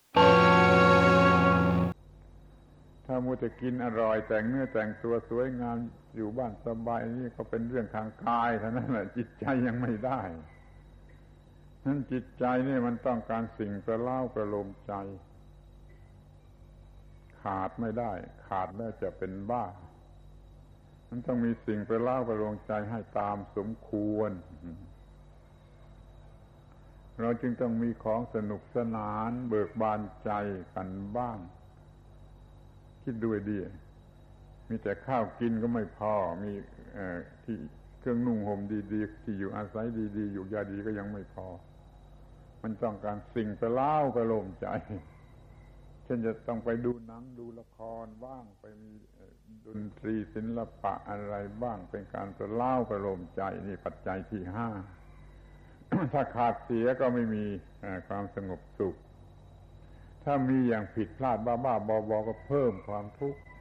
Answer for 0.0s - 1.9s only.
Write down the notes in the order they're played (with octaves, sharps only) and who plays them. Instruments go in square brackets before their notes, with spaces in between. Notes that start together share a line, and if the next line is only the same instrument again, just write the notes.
[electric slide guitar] F2 A2 [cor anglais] C#4 [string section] F#4 C#5 [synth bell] B4 A5